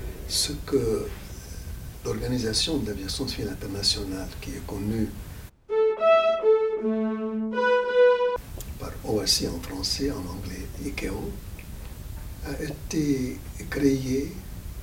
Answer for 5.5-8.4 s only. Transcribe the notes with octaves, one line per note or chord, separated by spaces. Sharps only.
A4
E5
A4
A3
B4
B4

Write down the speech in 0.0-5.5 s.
ce que l'Organisation d'aviation civile internationale, qui est connue